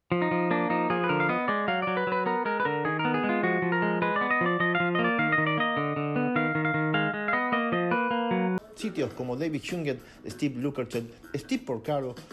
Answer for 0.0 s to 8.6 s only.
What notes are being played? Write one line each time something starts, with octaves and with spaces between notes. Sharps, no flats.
F3
D#4
F3
A#3 D4
F3 D#4
F3 G#4
B4
D3 A#4
F5
B3 D#5
G#3 D5
F#3 F5
F#3 D5
B4
F#3 B4
B3 A#4
G#3 A#4
B4
D3 A#4
D#3 G#4
A#4
B3
G#4
G#3
F4
F3 F#4
F3
A#4
G#3
G#3 B4
D5
B3
D#5
F3 D5
F3 D#5
F5
F3
A#3 D#5
D5
D#3 F5
D#5
D#3
D5
A#3 D#5
D3
D3
B3
D#3 F5
D#3
F5
D#3
G#3 F5
G#3
F5
B3 D#5
A#3 D#5
F3 D#5
A#3 B4
A#3
F#3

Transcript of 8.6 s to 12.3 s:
sitios como David Chunget, Steve Lukather, Steve Porcaro